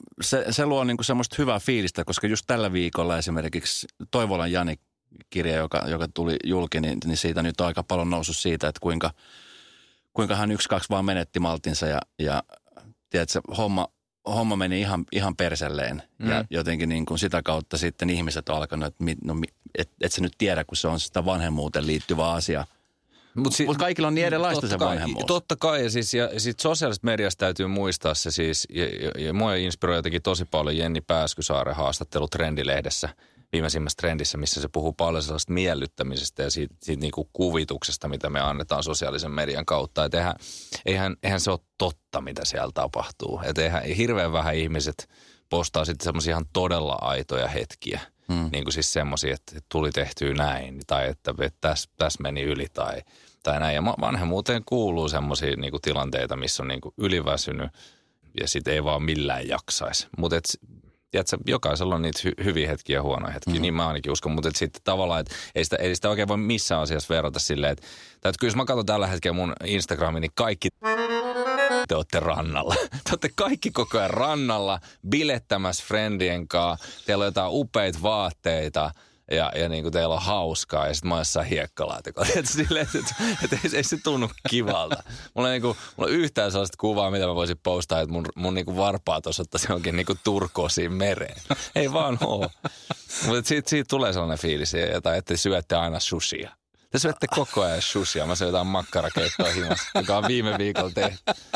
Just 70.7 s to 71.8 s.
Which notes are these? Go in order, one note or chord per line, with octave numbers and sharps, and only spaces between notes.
A3
A#3
A#3
B3
B3
C4
C#4
B3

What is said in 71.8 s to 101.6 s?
te olette rannalla. te olette kaikki koko ajan rannalla, bilettämässä friendien kanssa, teillä on jotain upeita vaatteita– ja, ja niin kuin teillä on hauskaa ja sitten mä oon jossain hiekkalaatikolla. Että, silleen, että, että ei, ei, se tunnu kivalta. Mulla, ei, niin kuin, mulla on yhtään sellaista kuvaa, mitä mä voisin postaa, että mun, mun niin kuin varpaat osoittaisi johonkin niin kuin turkoosiin mereen. Ei vaan oo. Mutta siitä, siitä tulee sellainen fiilis, että te syötte aina sushia. Te syötte koko ajan shushia. Mä syön jotain makkarakeittoa himassa, joka on viime viikolla tehty.